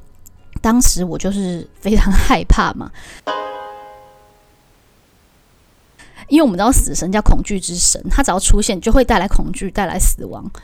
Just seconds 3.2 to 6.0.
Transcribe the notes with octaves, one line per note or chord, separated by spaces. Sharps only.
G#4 B4 C5 D#5